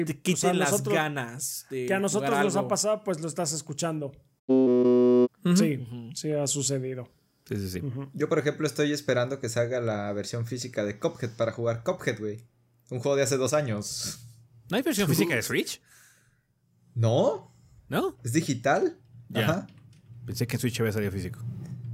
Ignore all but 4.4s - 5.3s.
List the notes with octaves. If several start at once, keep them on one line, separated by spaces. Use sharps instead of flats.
C3
B2
B2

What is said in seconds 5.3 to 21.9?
Sí, sí ha sucedido. Sí, sí, sí. Yo, por ejemplo, estoy esperando que salga la versión física de Cuphead para jugar Cuphead, güey. Un juego de hace dos años. ¿No hay versión física de Switch? ¿No? ¿No? ¿Es digital? Ya. Ajá. Pensé que en Switch había salido físico.